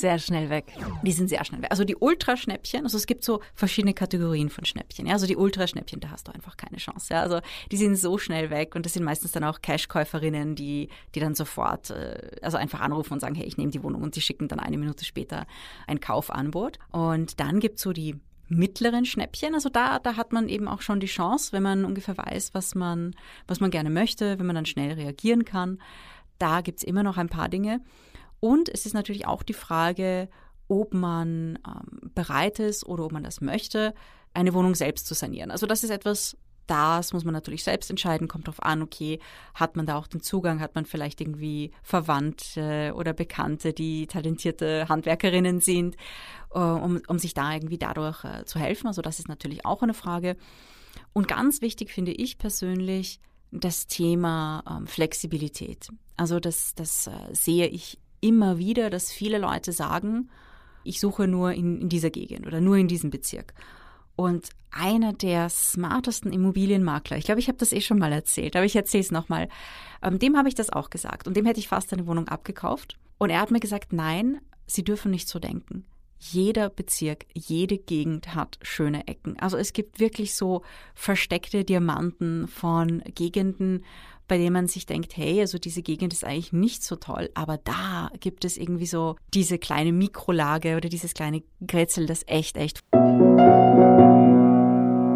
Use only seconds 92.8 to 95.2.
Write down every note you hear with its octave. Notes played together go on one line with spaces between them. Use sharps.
B2 E5
F#3 B3
F5
B2 F#5
B3
F#3 F#5
B2 F5
B3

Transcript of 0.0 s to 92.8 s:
sehr schnell weg. Die sind sehr schnell weg. Also die Ultraschnäppchen, also es gibt so verschiedene Kategorien von Schnäppchen. Ja, also die Ultraschnäppchen, da hast du einfach keine Chance. Ja, also die sind so schnell weg und das sind meistens dann auch Cashkäuferinnen, die die dann sofort äh, also einfach anrufen und sagen, hey, ich nehme die Wohnung und die schicken dann eine Minute später ein Kaufangebot. Und dann gibt's so die mittleren Schnäppchen. Also da, da hat man eben auch schon die Chance, wenn man ungefähr weiß, was man, was man gerne möchte, wenn man dann schnell reagieren kann. Da gibt's immer noch ein paar Dinge. Und es ist natürlich auch die Frage, ob man ähm, bereit ist oder ob man das möchte, eine Wohnung selbst zu sanieren. Also das ist etwas, das muss man natürlich selbst entscheiden, kommt darauf an, okay, hat man da auch den Zugang, hat man vielleicht irgendwie Verwandte oder Bekannte, die talentierte Handwerkerinnen sind, äh, um, um sich da irgendwie dadurch äh, zu helfen. Also das ist natürlich auch eine Frage. Und ganz wichtig finde ich persönlich das Thema ähm, Flexibilität. Also das, das äh, sehe ich immer wieder, dass viele Leute sagen, ich suche nur in, in dieser Gegend oder nur in diesem Bezirk. Und einer der smartesten Immobilienmakler, ich glaube, ich habe das eh schon mal erzählt, aber ich erzähle es nochmal, ähm, dem habe ich das auch gesagt und dem hätte ich fast eine Wohnung abgekauft. Und er hat mir gesagt, nein, Sie dürfen nicht so denken. Jeder Bezirk, jede Gegend hat schöne Ecken. Also es gibt wirklich so versteckte Diamanten von Gegenden, bei denen man sich denkt, hey, also diese Gegend ist eigentlich nicht so toll, aber da gibt es irgendwie so diese kleine Mikrolage oder dieses kleine Grätzel, das echt, echt